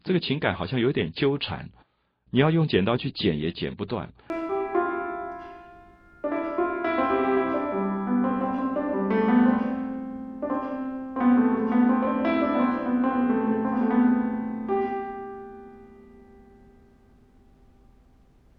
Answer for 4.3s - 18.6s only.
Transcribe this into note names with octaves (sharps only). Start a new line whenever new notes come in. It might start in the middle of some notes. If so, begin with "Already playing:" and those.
Already playing: E4
G4
F4
D4
E4
F4
E4
C4
G4
G4
E4
D4
G3
B3
C4
C4
C4
D4
G3
A3
B3
C4
D4
C4
C4
B3
A3
A3
B3
C4
C4
D4
E4
D4
B3
C4
B3
C4
B3
A3
A3
C4
B3
A3
B3
G4